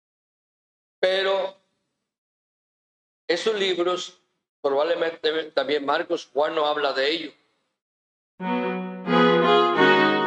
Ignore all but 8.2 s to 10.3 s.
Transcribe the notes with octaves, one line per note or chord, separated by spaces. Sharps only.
F#3 B3
F3 B3 G#4 B4
F4 G#4
D#3 G#3 C#4 D#4 F#4